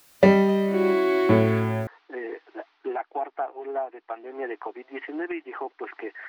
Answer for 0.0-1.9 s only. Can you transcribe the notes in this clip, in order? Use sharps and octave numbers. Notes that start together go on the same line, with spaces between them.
G3 D#5
C#4 E4 F#4
A2